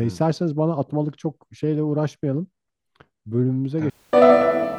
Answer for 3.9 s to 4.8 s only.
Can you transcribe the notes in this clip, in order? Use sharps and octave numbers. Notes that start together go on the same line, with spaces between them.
B3 D5
E5
D5
E5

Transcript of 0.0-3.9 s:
isterseniz bana atmalık çok şeyle uğraşmayalım. Bölümümüze Evet.